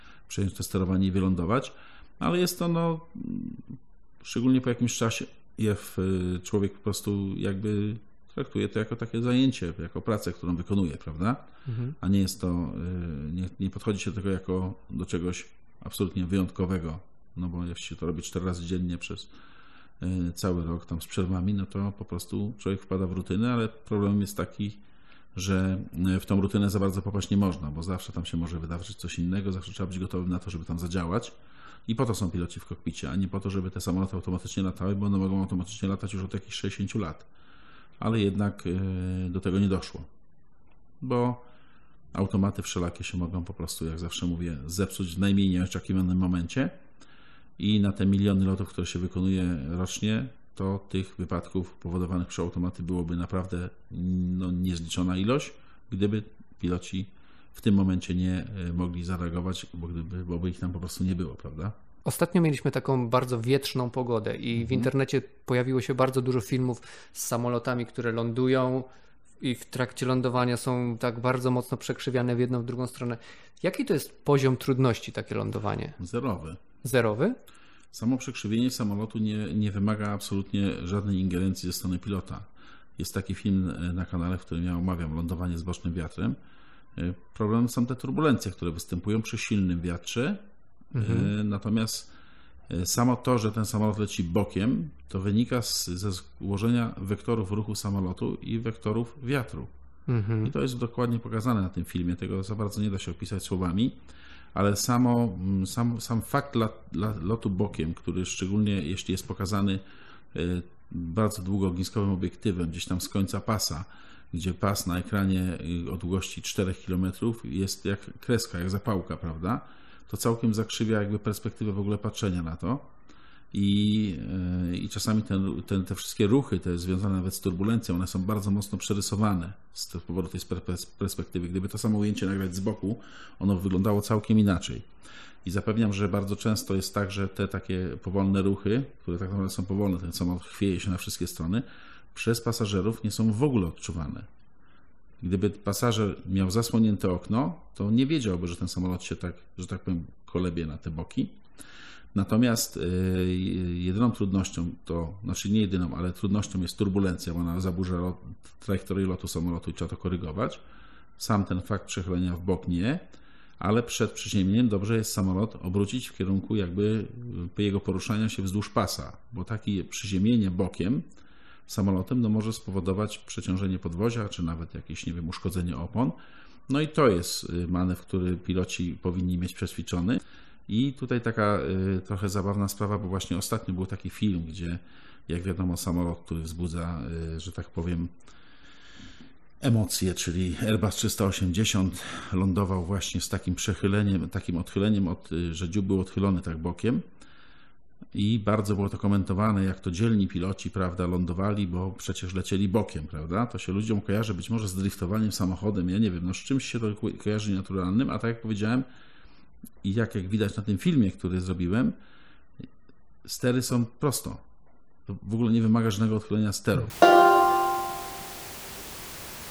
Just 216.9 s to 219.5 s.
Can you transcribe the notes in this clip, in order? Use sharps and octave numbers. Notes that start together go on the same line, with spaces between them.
F4 G4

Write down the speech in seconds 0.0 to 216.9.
przejąć to sterowanie i wylądować. Ale jest to, no, szczególnie po jakimś czasie, człowiek po prostu jakby traktuje to jako takie zajęcie, jako pracę, którą wykonuje, prawda? Mhm. A nie jest to, y, nie, nie podchodzi się do tego jako do czegoś absolutnie wyjątkowego, no bo jeśli się to robi cztery razy dziennie przez y, cały rok tam z przerwami, no to po prostu człowiek wpada w rutynę, ale problem jest taki, że y, w tą rutynę za bardzo popaść nie można, bo zawsze tam się może wydarzyć coś innego, zawsze trzeba być gotowym na to, żeby tam zadziałać. I po to są piloci w kokpicie, a nie po to, żeby te samoloty automatycznie latały, bo one mogą automatycznie latać już od jakichś 60 lat ale jednak e, do tego nie doszło, bo automaty wszelakie się mogą po prostu, jak zawsze mówię, zepsuć w najmniej nieoczekiwanym momencie i na te miliony lotów, które się wykonuje rocznie, to tych wypadków powodowanych przez automaty byłoby naprawdę no, niezliczona ilość, gdyby piloci w tym momencie nie e, mogli zareagować, bo, gdyby, bo by ich tam po prostu nie było, prawda? Ostatnio mieliśmy taką bardzo wietrzną pogodę i w mhm. internecie pojawiło się bardzo dużo filmów z samolotami, które lądują i w trakcie lądowania są tak bardzo mocno przekrzywiane w jedną, w drugą stronę. Jaki to jest poziom trudności takie lądowanie? Zerowy. Zerowy? Samo przekrzywienie samolotu nie, nie wymaga absolutnie żadnej ingerencji ze strony pilota. Jest taki film e, na kanale, w którym ja omawiam lądowanie z bocznym wiatrem. E, problemem są te turbulencje, które występują przy silnym wiatrze Mhm. E, natomiast e, samo to, że ten samolot leci bokiem, to wynika z, ze złożenia wektorów ruchu samolotu i wektorów wiatru. Mhm. I to jest dokładnie pokazane na tym filmie. Tego za bardzo nie da się opisać słowami, ale samo, mm, sam, sam fakt lotu bokiem, który szczególnie jeśli jest pokazany e, bardzo długoogniskowym obiektywem, gdzieś tam z końca pasa, gdzie pas na ekranie o długości 4 km jest jak kreska, jak zapałka, prawda? to całkiem zakrzywia jakby perspektywę w ogóle patrzenia na to. I, e, i czasami ten, ten, te wszystkie ruchy, te związane nawet z turbulencją, one są bardzo mocno przerysowane z powodu tej perspektywy. Gdyby to samo ujęcie nagrać z boku, ono wyglądało całkiem inaczej. I zapewniam, że bardzo często jest tak, że te takie powolne ruchy, które tak naprawdę są powolne, ten samolot chwieje się na wszystkie strony, przez pasażerów nie są w ogóle odczuwane. Gdyby pasażer miał zasłonięte okno, to nie wiedziałby, że ten samolot się tak, że tak powiem, kolebie na te boki. Natomiast y, jedyną trudnością to, znaczy nie jedyną, ale trudnością jest turbulencja, bo ona zaburza lot, trajektorię lotu samolotu i trzeba to korygować. Sam ten fakt przechylenia w bok nie, ale przed przyziemieniem dobrze jest samolot obrócić w kierunku jakby y, jego poruszania się wzdłuż pasa, bo takie przyziemienie bokiem samolotem, no może spowodować przeciążenie podwozia, czy nawet jakieś, nie wiem, uszkodzenie opon. No i to jest y, manewr, który piloci powinni mieć przećwiczony. I tutaj taka y, trochę zabawna sprawa, bo właśnie ostatnio był taki film, gdzie, jak wiadomo, samolot, który wzbudza, y, że tak powiem, emocje, czyli Airbus 380 lądował właśnie z takim przechyleniem, takim odchyleniem, od, że dziób był odchylony tak bokiem i bardzo było to komentowane, jak to dzielni piloci, prawda, lądowali, bo przecież lecieli bokiem, prawda? To się ludziom kojarzy być może z driftowaniem samochodem, ja nie wiem, no z czymś się to kojarzy naturalnym, a tak jak powiedziałem i jak, jak widać na tym filmie, który zrobiłem, stery są prosto. To w ogóle nie wymaga żadnego odchylenia sterów.